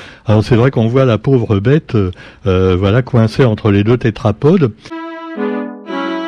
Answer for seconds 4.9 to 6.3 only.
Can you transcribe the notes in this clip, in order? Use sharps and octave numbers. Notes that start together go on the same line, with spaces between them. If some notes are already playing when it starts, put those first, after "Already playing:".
Already playing: E4
G#3 B3 D4
F#3 C#4 E4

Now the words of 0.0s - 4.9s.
Alors c'est vrai qu'on voit la pauvre bête, euh, euh, voilà, coincée entre les deux tétrapodes.